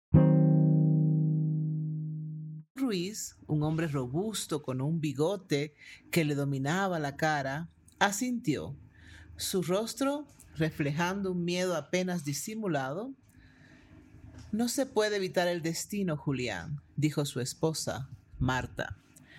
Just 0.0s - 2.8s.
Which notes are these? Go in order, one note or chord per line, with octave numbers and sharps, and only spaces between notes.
D#3 F#3 C4